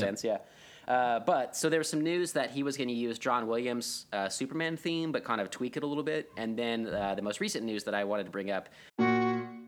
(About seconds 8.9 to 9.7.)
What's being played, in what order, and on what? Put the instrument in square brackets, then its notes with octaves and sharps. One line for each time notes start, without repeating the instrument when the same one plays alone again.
[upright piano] A#2 [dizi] F#4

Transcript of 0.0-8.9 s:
sense. Yeah. Uh, but so there was some news that he was going to use John Williams' uh, Superman theme, but kind of tweak it a little bit. And then uh, the most recent news that I wanted to bring up